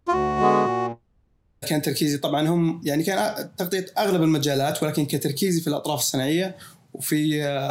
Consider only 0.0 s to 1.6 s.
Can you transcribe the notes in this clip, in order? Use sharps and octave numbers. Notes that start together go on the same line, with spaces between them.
F4
D2 F#4
D3 G#3 B3
A#2